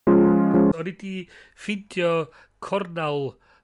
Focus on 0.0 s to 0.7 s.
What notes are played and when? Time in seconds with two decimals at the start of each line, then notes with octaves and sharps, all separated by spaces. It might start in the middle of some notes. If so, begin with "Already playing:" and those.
0.07 F3 G#3 C#4 F4
0.54 F3 G#3 C#4 F4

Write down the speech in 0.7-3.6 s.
O'n i di ffidio cornal